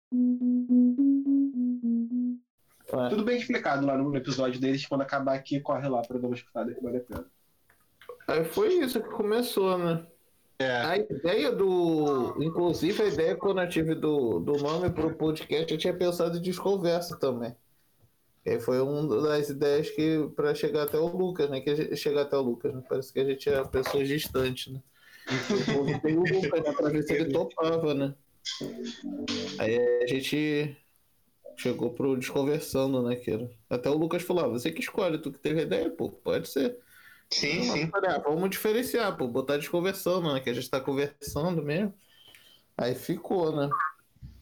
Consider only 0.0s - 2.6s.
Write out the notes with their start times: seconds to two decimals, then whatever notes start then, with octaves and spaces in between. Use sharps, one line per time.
0.13 B3
0.41 B3
0.70 B3
0.98 C#4
1.26 C#4
1.54 B3
1.83 A#3
2.11 B3